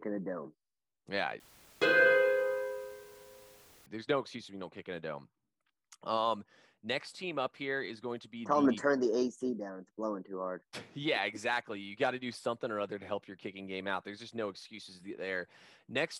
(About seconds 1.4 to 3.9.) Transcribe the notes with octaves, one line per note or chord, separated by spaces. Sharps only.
G#4 B4 C5